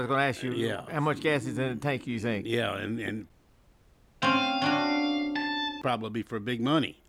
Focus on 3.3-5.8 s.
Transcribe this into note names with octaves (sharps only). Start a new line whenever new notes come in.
C4 C#4 F5
C#4 D4 F#4
A5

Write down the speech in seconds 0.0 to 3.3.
was going to ask you. Yeah. How much gas is in the tank, you think? Yeah, and, and